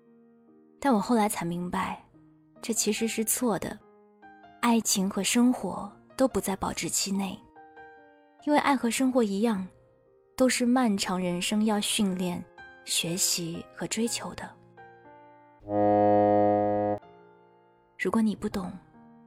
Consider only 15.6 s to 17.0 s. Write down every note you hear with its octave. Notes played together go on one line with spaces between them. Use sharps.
G#2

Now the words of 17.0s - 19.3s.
如果你不懂，